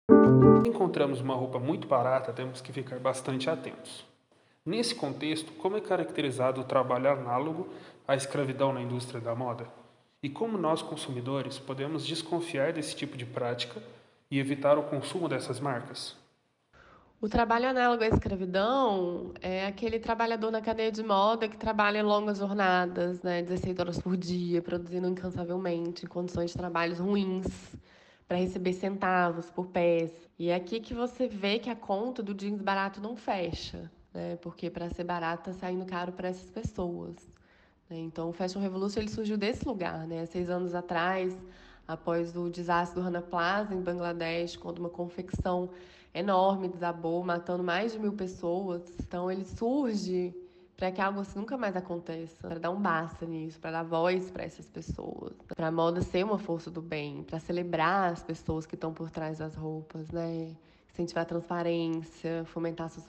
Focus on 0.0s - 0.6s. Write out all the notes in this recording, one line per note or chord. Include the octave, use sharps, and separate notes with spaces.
A3 D4 G4
C3
A3 D4 G4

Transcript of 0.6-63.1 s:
encontramos uma roupa muito barata, temos que ficar bastante atentos. Nesse contexto, como é caracterizado o trabalho análogo à escravidão na indústria da moda? E como nós, consumidores, podemos desconfiar desse tipo de prática e evitar o consumo dessas marcas? O trabalho análogo à escravidão é aquele trabalhador na cadeia de moda que trabalha em longas jornadas, né, 16 horas por dia, produzindo incansavelmente, em condições de trabalhos ruins, para receber centavos por peça. E é aqui que você vê que a conta do jeans barato não fecha, né, porque para ser barato está saindo caro para essas pessoas. Né? Então, o Fashion Revolution ele surgiu desse lugar, né? Seis anos atrás, após o desastre do Rana Plaza em Bangladesh, quando uma confecção enorme desabou, matando mais de mil pessoas. Então, ele surge para que algo assim nunca mais aconteça, para dar um basta nisso, para dar voz para essas pessoas, para a moda ser uma força do bem, para celebrar as pessoas que estão por trás das roupas, né? Incentivar a transparência, fomentar